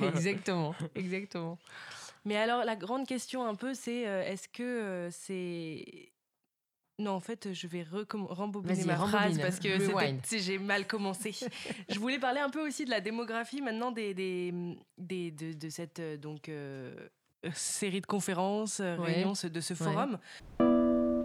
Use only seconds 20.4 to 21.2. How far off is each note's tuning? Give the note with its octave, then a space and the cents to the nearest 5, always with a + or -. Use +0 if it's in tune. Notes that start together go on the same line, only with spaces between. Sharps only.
B3 +0 E4 +10 D5 +0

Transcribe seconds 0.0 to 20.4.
exactement, exactement. Mais alors, la grande question un peu, c'est est-ce que c'est non, en fait, je vais rembobiner ma phrase parce que j'ai mal commencé. je voulais parler un peu aussi de la démographie maintenant des, des, des de, cette euh, donc euh, série de conférences, euh, réunions de ce forum.